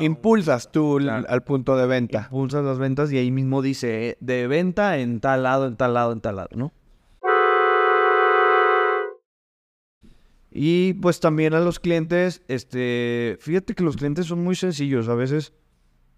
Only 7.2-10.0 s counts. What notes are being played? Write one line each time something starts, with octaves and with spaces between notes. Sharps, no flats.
F#4 G#4 A4 B4 C5